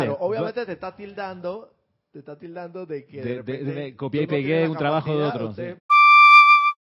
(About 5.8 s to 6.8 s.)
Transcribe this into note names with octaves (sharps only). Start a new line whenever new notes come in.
D6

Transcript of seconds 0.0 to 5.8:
Claro, obviamente te está tildando, te está tildando de que De- de, de- repente de- copié y no pegué un trabajo de otro, sí,